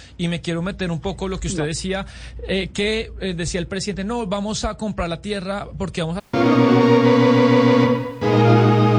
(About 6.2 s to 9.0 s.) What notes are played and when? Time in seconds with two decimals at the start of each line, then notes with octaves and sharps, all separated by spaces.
6.33 B2 A#3 C#4 F4
6.45 D#4
6.68 F#4
6.81 A#4
7.04 B4
8.21 A#2 G#3 D#4 B4
8.33 A#4
8.45 F4
8.56 F#4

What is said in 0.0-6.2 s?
Y me quiero meter un poco lo que usted decía, eh, que eh, decía el presidente, no, vamos a comprar la tierra porque vamos a